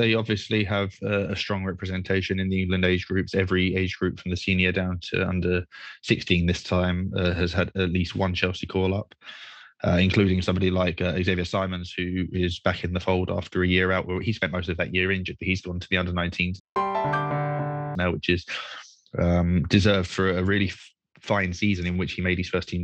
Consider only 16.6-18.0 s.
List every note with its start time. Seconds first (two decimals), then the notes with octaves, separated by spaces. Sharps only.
16.76 G3 G5 C6
16.95 E5 A5
17.04 D3
17.13 D6 G6
17.31 D3
17.59 D3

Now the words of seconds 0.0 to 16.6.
They obviously have a strong representation in the England age groups. Every age group from the senior down to under 16 this time uh, has had at least one Chelsea call up, uh, including somebody like uh, Xavier Simons, who is back in the fold after a year out. Well, he spent most of that year injured, but he's gone to the under 19s